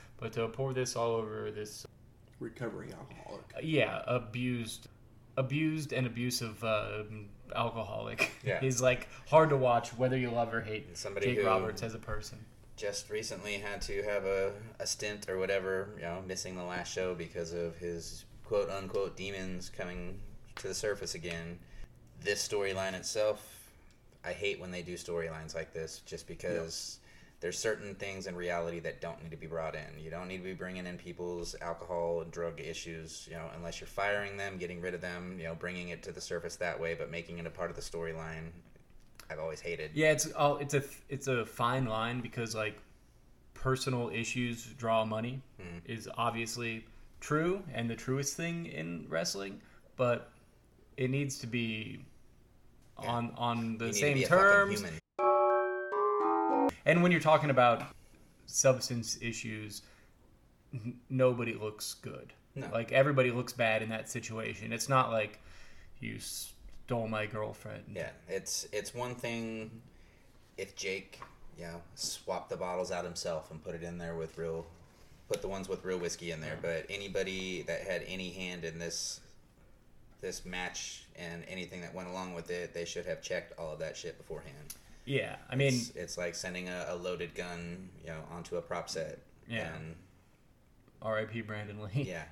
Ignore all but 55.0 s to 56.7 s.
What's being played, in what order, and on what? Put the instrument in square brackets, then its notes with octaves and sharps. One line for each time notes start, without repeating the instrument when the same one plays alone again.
[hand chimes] F#4 D5 G#5 C#6 E6 D7
G6
G#4 B5 C6 D6
E4 G5 A5 D#6
C#4 B4 C#5 F#5 A#5